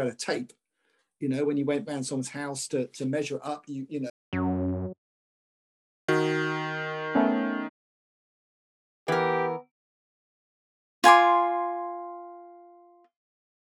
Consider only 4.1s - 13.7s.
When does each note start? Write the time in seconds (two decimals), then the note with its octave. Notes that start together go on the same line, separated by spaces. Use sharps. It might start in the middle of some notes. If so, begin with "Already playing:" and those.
4.33 F#2 F#3 C#4
6.08 D#3 F#4
7.15 A3 B3 C#4
9.08 E3 B3 G4 A#4
11.04 F4 G#5 C6 D6